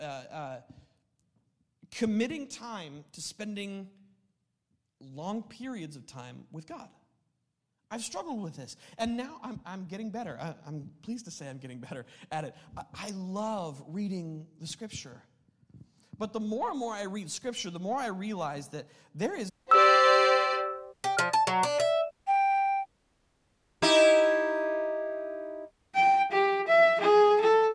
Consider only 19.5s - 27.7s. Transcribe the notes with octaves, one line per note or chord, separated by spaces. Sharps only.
G4 C5 D5 E6
G4
F3
A5
F#3
D4
E5
G5
D#4 E4 G4
G5
G4
E5
G#4
A4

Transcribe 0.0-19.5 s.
Uh, uh, committing time to spending long periods of time with God. I've struggled with this. And now I'm, I'm getting better. I, am pleased to say I'm getting better at it. I, I love reading the scripture. But the more and more I read scripture, the more I realize that there is